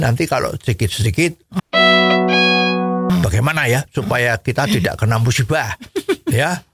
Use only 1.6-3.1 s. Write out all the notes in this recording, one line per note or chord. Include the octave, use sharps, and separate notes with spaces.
F#3 B3 F#4 E5
G#5